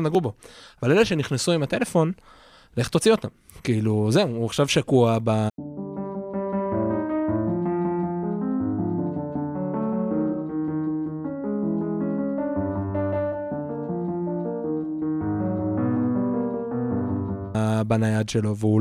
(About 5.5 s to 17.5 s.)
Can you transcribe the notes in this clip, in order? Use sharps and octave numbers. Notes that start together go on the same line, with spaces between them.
D3
G3
G3
G3
G3
G3
A2
D#4
D#4
A2
F3
F3
F3
F3
G#3
C4
G#2
F3
D3
D3
D3
F#3
A3
F#3
D#3
D#3
D#3
D#3
D#3
D#3
C#4
G#3
E3
G#3
C#4
C#4
D4
G2
G2
D4
D4
D4
D3
A#3
F3
F3
D4
A#3
D#3
D#3
D#3
G#2
F#3
G#2
B2
B2
G3
A#3
A#3
B2
G2
G2
G2